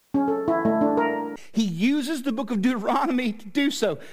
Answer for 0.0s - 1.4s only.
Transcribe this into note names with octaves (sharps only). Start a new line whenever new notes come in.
C#4
A4
E4
A3
D4
A#4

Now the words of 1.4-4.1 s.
he uses the book of Deuteronomy to do so.